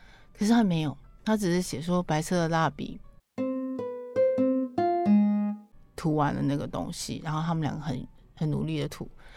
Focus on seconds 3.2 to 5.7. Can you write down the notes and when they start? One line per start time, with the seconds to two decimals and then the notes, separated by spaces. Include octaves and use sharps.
3.38 C4
3.79 B4
4.16 C5
4.38 C4
4.78 F4
5.05 G#3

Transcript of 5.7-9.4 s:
涂完了那个东西，然后他们两个很很努力的涂，